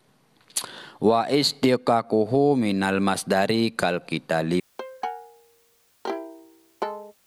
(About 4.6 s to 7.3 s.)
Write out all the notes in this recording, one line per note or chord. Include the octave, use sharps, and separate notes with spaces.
C5
A#4 F#5 G#5
E4 G4 A#4
G#3 A4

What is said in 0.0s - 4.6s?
Wa istiqaquhu minal masdari kal kitali